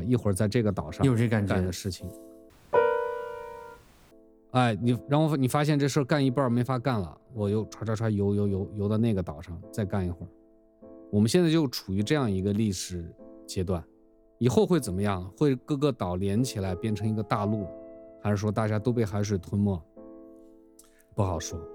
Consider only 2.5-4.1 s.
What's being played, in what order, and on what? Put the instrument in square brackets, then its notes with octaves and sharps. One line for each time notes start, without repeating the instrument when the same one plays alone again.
[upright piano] A#4 B4 D5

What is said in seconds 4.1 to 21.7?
哎，你然后你发现这事儿干一半儿没法干了，我又唰唰唰游游游游到那个岛上再干一会儿。我们现在就处于这样一个历史阶段，以后会怎么样？会各个岛连起来变成一个大陆，还是说大家都被海水吞没？不好说。